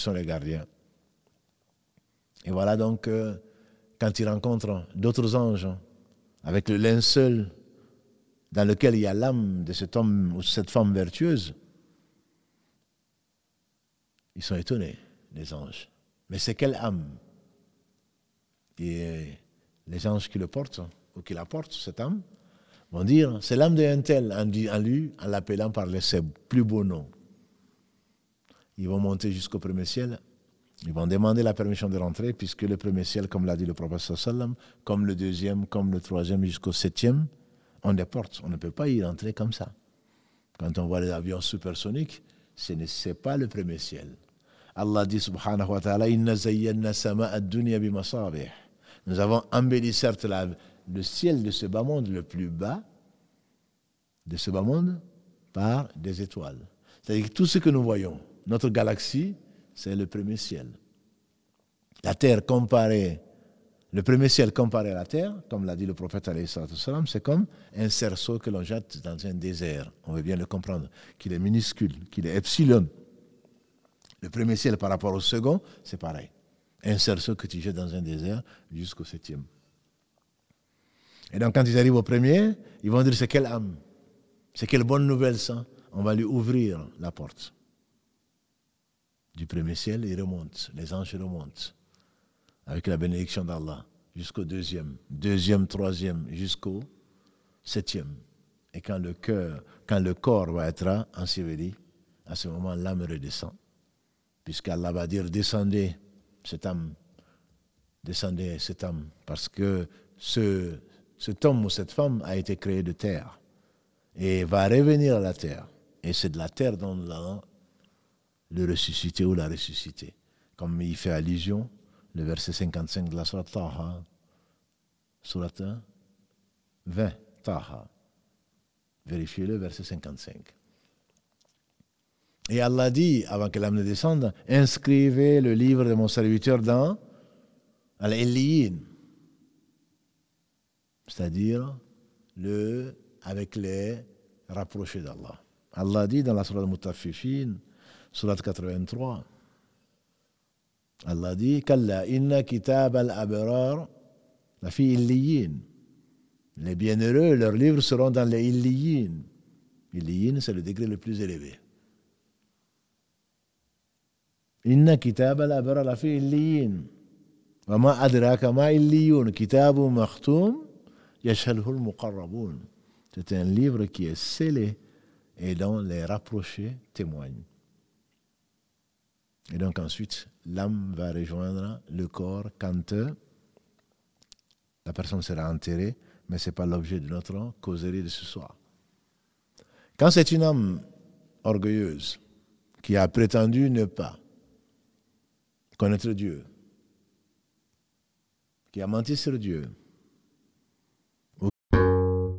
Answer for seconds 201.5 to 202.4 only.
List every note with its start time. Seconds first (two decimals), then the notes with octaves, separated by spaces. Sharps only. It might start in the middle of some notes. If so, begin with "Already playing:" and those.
201.73 F#2